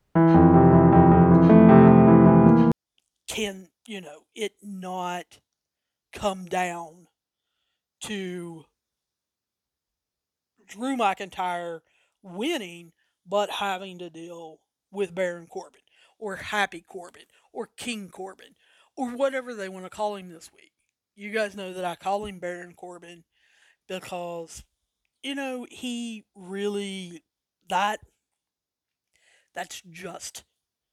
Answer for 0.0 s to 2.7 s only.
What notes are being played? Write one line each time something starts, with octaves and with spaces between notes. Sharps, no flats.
E3
F2
C3
E3
F2
F2
E3
A3
C3
C3
E3
E3
A#3